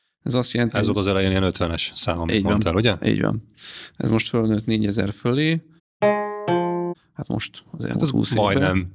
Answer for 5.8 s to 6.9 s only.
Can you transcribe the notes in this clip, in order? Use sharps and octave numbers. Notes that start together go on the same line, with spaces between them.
G#3
F3